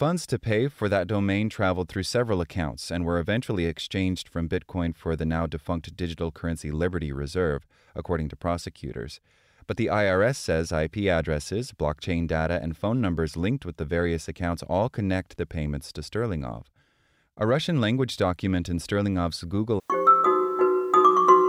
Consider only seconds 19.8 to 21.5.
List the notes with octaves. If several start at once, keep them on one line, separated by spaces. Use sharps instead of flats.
D#4 G4 C5 C#6
E6
D#4 F#4 B4 D#6
D#4 F#4 B4
D#4 F#4 B4 D#6
D6
C#6
D#4 F#4 B4 C6